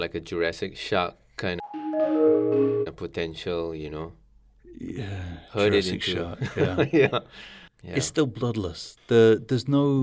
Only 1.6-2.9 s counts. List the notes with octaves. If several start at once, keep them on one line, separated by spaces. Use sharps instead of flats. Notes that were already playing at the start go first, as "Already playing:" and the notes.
Already playing: G#5
D#4
D#5
D#4 C#5
A#4
A#2 G#4
C#4 G#4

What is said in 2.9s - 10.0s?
of potential, you know. yeah, Herd it Jurassic shark. Yeah. yeah. Yeah. It's still bloodless. The there's no